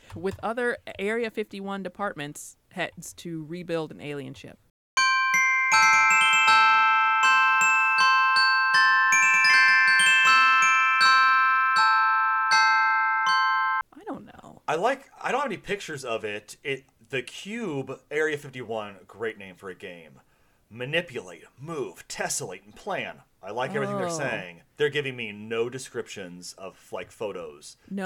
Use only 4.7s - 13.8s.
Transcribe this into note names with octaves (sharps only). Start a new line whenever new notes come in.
C6 G6 D7
C7
A5 E6 G6 D7
C7
D7
E7
G7
E7
A5 E6 G6
C6 G6 E7
E7
C6 G6
G6
C6 G6 A6
D7
E7
D7
A6
C6 G6 C7
A6
G6
G7
E7
C6 E6 G6 E7
D7
C6 E6 G6
A5 E6 G6
A5 E6 G6 C7
C6 G6